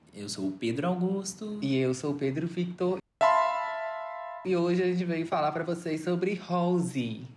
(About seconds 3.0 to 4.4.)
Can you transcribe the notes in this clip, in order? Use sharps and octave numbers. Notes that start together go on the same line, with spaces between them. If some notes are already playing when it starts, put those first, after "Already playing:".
E5 F5 A5 B5 C6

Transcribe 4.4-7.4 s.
E hoje a gente veio falar pra vocês sobre Rose.